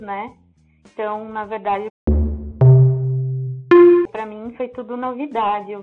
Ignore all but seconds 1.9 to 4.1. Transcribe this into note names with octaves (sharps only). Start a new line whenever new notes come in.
D2
C3
F4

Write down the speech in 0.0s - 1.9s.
né? Então, na verdade,